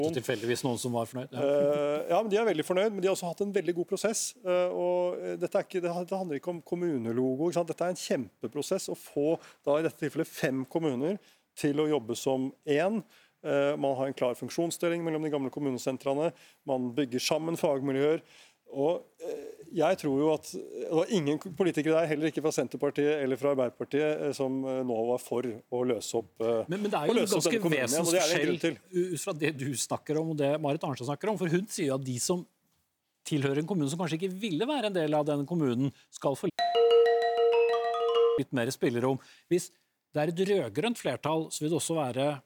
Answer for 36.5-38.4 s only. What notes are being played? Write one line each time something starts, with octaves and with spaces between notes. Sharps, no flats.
F5
A#4
A#4
F5
F5
A#4
A#4 A#5
F5 D6
F5
D#6
A#4
C6
A#4 D6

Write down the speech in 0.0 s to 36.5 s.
Låter tilfeldigvis noen som var fornøyd? Ja. Uh, ja, men De er veldig fornøyd, men de har også hatt en veldig god prosess. Uh, og dette ikke, det handler ikke om kommunelogo. Ikke dette er en kjempeprosess å få da i dette tilfellet fem kommuner til å jobbe som én. Man har en klar funksjonsdeling mellom de gamle kommunesentrene. Man bygger sammen fagmiljøer. Og eh, jeg tror jo at Det var ingen politikere der, heller ikke fra Senterpartiet eller fra Arbeiderpartiet, eh, som eh, nå var for å løse opp Men, men det er jo en ganske vesensforskjell ut fra det du snakker om og det Marit Arnstad snakker om. For hun sier at de som tilhører en kommune som kanskje ikke ville være en del av den kommunen, skal få